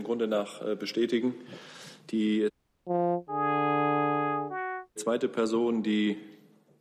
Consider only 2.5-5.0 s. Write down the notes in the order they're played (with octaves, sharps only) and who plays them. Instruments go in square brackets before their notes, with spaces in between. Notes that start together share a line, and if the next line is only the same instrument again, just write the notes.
[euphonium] F3
[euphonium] D3 [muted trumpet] G#4
[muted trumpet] F#4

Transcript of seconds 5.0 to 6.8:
zweite Person, die